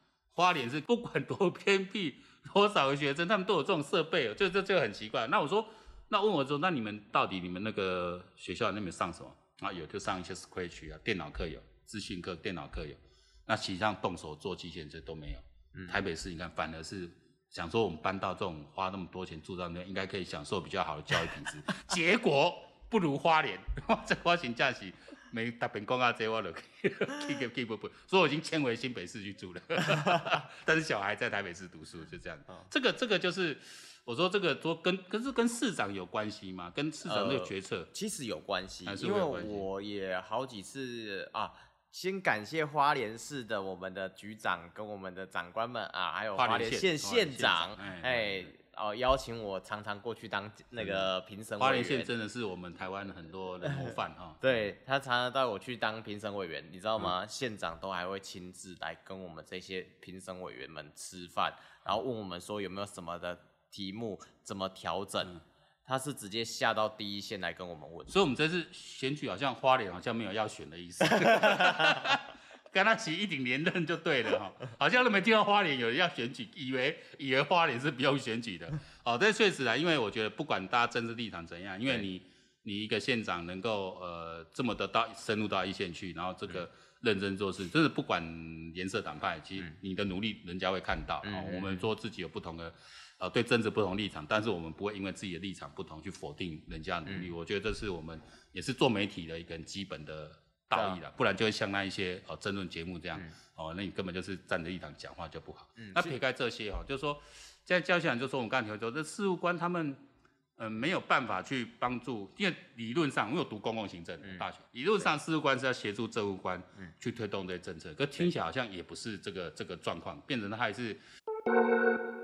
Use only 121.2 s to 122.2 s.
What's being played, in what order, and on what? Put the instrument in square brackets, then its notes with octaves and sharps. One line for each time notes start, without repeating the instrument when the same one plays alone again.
[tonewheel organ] A4
A#3 F#4 A4 A#4 C5 F#5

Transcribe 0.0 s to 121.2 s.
花莲是不管多偏僻，多少个学生，他们都有这种设备，就这就很奇怪。那我说，那问我说，那你们到底你们那个学校那边上什么？啊，有就上一些 Scratch 啊，电脑课有，资讯课、电脑课有。那实际上动手做机器人这都没有。嗯，台北市你看，反而是。想说我们搬到这种花那么多钱住到那边，应该可以享受比较好的教育品质， 结果不如花莲。这花钱假期没大本公啊，这我都 keep keep 不不，所以我已经迁回新北市去住了。但是小孩在台北市读书，就这样。哦、这个这个就是我说这个说跟可是跟市长有关系吗？跟市长这个决策、呃、其实有关系因为我也好几次啊。先感谢花莲市的我们的局长跟我们的长官们啊，还有花莲县县长，哎，哦，邀请我常常过去当那个评审委员。花莲县真的是我们台湾很多的模范 哈。对，他常常带我去当评审委员，你知道吗？县长都还会亲自来跟我们这些评审委员们吃饭，然后问我们说有没有什么的题目，怎么调整。他是直接下到第一线来跟我们问，所以我们这次选举好像花莲好像没有要选的意思，跟他起一顶连任就对了哈，好像都没听到花莲有人要选举，以为以为花莲是不用选举的，哦，这确实啊，因为我觉得不管大家政治立场怎样，因为你你一个县长能够呃这么的到深入到一线去，然后这个认真做事，真的不管颜色党派，其实你的努力人家会看到，哦，我们做自己有不同的。呃，对政治不同立场，但是我们不会因为自己的立场不同去否定人家的努力。嗯、我觉得这是我们也是做媒体的一个基本的道义了，啊、不然就会像那一些哦争论节目这样，嗯、哦，那你根本就是站着一党讲话就不好。嗯、那撇开这些哈、哦，就是说，现在交下来就说我们刚才提到，这事务官他们没有办法去帮助，因为理论上我有读公共行政大学，嗯、理论上事务官是要协助政务官去推动这些政策，嗯、可听起来好像也不是这个这个状况，变成他还是